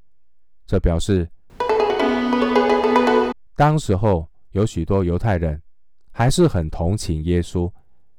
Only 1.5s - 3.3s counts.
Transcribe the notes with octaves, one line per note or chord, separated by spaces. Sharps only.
B4
A4
G#4
F#4
B3 C#4 E4
B4
A4 C#5
G#4 B4
E4 G#4
B3 A4
B4
F#4 A4